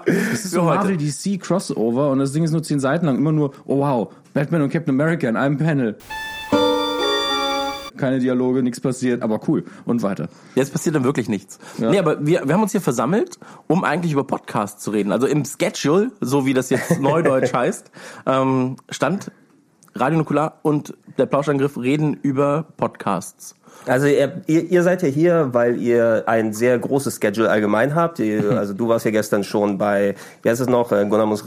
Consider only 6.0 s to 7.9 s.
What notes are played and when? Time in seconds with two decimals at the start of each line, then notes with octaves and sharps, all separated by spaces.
6.10 A5
6.52 D4 A#4 B4 D6
6.99 F4 G#4 C#5 D6 A#6
7.29 C#4